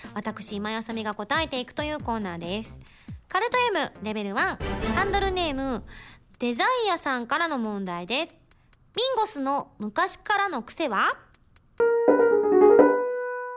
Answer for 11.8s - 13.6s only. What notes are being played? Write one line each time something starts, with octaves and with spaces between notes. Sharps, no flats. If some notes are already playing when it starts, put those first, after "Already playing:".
Already playing: A#4
B4
A#4
G#4
G#4
F#4
G#4
A#4
B4